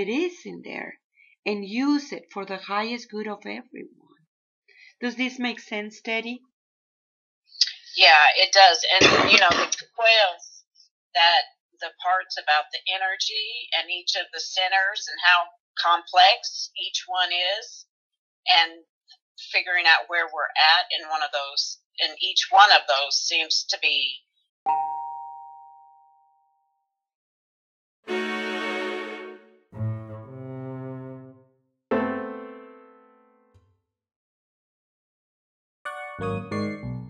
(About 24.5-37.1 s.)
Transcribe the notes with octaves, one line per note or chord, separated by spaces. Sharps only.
G5 A#5
A3 D#4 F#4 A4 A#4 C#5
A2
C3
A3 B3 C4 A4
D5 F#5 C#6
G#1 F#2 A#3 C#5 D#6
G#2 D#3 D5 C#6 C7
B1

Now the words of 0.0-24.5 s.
it is in there and use it for the highest good of everyone? Does this make sense, Teddy? Yeah, it does. And, you know, the 12, that the parts about the energy and each of the centers and how complex each one is, and figuring out where we're at in one of those, and each one of those seems to be,